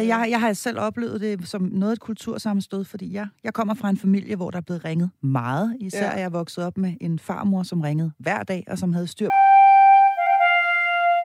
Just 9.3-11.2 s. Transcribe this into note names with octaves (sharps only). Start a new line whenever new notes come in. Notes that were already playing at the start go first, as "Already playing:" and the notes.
Already playing: G5
F5
G5
F5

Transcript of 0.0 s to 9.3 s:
ja. jeg, jeg har selv oplevet det som noget et kultursammenstød, fordi jeg, jeg kommer fra en familie, hvor der er blevet ringet meget. Især ja. er jeg vokset op med en farmor, som ringede hver dag, og som havde styr